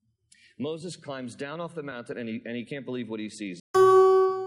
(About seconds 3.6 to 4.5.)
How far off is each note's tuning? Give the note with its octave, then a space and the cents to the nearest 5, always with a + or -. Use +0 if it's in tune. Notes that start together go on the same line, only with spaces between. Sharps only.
F#4 +40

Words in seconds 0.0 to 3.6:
Moses climbs down off the mountain and he, and he can't believe what he sees.